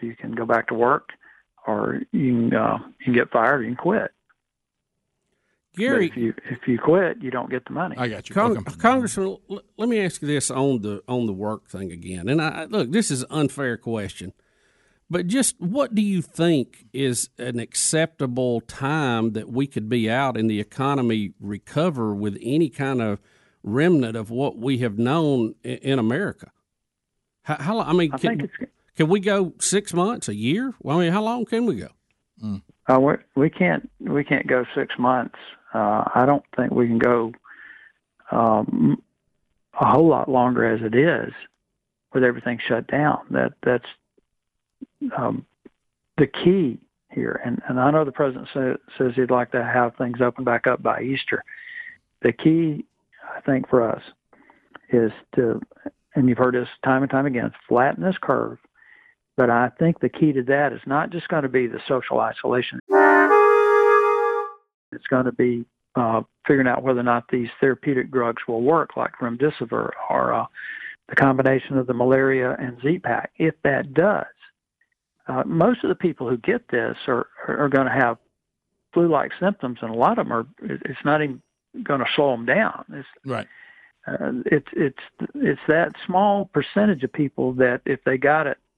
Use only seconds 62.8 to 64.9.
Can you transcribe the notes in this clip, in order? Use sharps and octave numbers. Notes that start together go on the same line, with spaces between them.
D4 D#4 F4 G4
G#4 A#4 D6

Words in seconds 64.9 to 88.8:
It's going to be uh, figuring out whether or not these therapeutic drugs will work, like remdesivir or uh, the combination of the malaria and Z-Pak. If that does, uh, most of the people who get this are are going to have flu-like symptoms, and a lot of them are. It's not even going to slow them down. It's right. uh, it's it's it's that small percentage of people that if they got it,